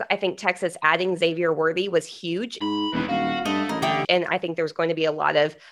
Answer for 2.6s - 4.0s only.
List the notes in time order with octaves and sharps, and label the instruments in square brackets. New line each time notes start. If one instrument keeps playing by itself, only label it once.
[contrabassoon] G#2 [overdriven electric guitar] B5
[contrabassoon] E1 [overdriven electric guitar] D#2 D#3 [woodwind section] E4 B4
[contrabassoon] D#1 [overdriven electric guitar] F#4 [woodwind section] F5
[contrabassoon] G2 [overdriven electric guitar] A3 [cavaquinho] D#5
[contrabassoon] A1 [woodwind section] E4 D#5 [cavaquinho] A#4
[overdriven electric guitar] D3 [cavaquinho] E4 G5 D#6 [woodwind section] G4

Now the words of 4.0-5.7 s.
And I think there's going to be a lot of